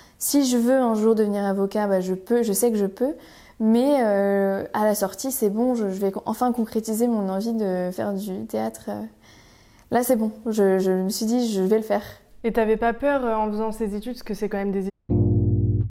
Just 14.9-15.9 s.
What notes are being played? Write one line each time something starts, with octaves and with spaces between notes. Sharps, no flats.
A1 G2 A#2